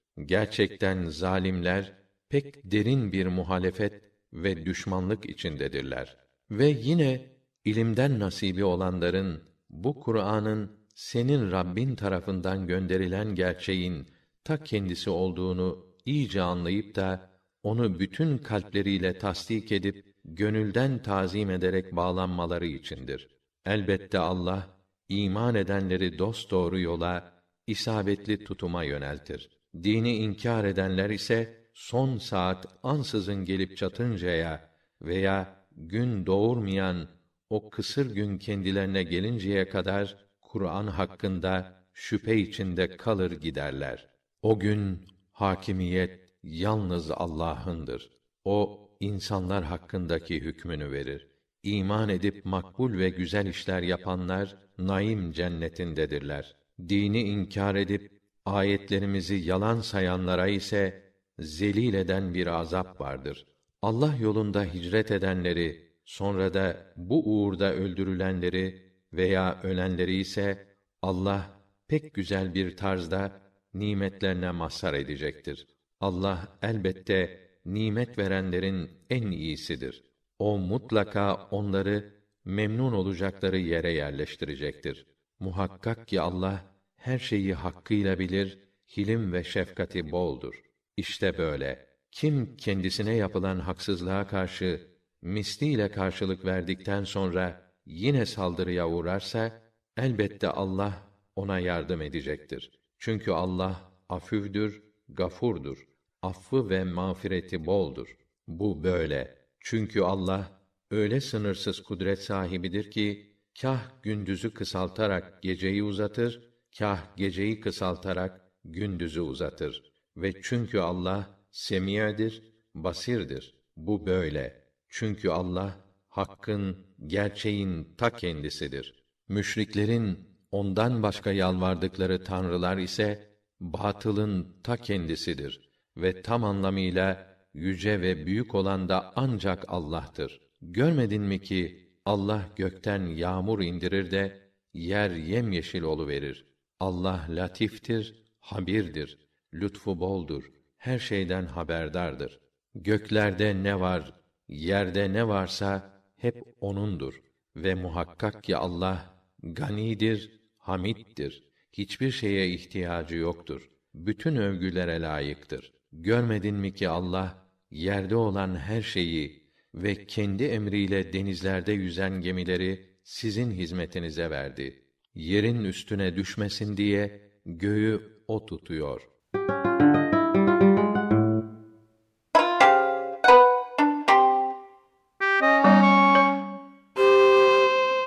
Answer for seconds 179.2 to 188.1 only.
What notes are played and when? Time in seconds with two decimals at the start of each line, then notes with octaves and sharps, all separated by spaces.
179.34 G4
179.49 C#4
179.64 F4
179.80 D3
179.94 D#5
180.12 E4
180.34 G3
180.47 F4
180.61 G3
180.77 G#3
180.95 F#5
181.11 A2
182.35 E4 F4
182.60 C#3 G4 C5 F5
183.24 B4 F#5
183.78 D4
184.08 C4 G4 C6
185.21 G4
185.42 C#4 D#5
185.64 G3 B3 D#4 D#5
185.82 C#6
186.15 C#5
186.97 G4 C5